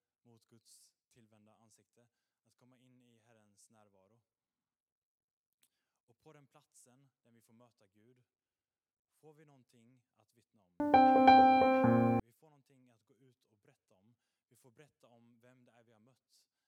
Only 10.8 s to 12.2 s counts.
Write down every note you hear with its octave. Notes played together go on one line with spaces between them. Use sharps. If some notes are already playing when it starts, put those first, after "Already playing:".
Already playing: D4
C4 G5
C4
G5
C4
C4
A#2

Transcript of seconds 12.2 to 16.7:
Vi får någonting att gå ut och berätta om. Vi får berätta om vem det är vi har mött